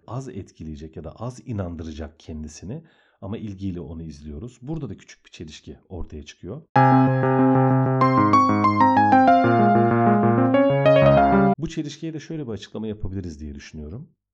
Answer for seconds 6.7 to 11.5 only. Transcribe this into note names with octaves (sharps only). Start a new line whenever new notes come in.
C3 G#5
C4
C3
C3
C4
C3
C3
C3
C4 C6
G#2
C4 C#6
G#2
G#2 C6
C4 A#5
G#2 G#5
C4 G5
C4 F5
A#2
G#3
A#2
A#2
G#3
A#2
C4
C#4 C#5
C#3
C#4 D#5
C#5
C#2 D#5
C#3 F5
G3